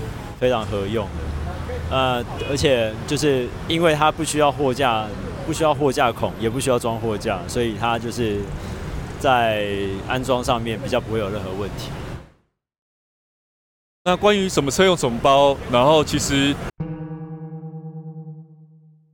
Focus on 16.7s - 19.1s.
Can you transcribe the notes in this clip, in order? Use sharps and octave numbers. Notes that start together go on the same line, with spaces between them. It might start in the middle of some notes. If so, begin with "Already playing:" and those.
D#3 E3